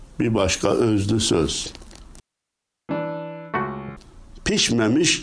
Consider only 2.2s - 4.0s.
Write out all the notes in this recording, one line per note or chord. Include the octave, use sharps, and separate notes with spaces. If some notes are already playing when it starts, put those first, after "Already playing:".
E3 D4
C#2 A3 F#4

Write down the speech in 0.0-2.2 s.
bir başka özlü söz.